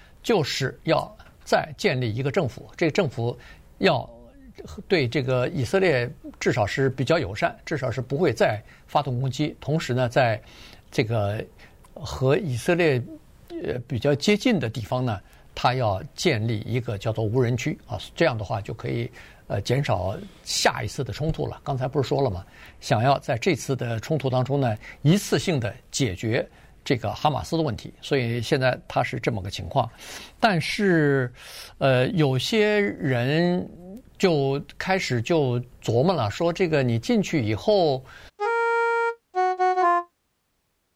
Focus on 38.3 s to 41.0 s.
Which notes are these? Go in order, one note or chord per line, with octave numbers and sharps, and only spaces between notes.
G#4
A#4
F#4
F#4
F#4
F4